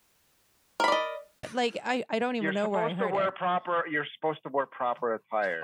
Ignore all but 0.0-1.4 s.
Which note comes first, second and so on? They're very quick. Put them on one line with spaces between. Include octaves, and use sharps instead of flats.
A#4 B5 D5 D#5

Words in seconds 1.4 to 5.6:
about. Like I I don't even You're know where I supposed to wear it. proper. You're supposed to wear proper attire.